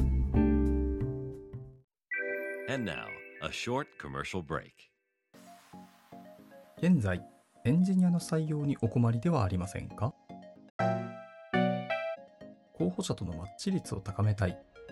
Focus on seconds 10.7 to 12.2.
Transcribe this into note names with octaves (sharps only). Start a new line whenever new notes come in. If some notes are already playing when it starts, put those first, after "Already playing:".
A#2 F#3 E5 G5
B2 F#3 D5 F#5
E5 G5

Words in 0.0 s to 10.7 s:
And now, a short commercial break. 現在、エンジニアの採用にお困りではありませんか？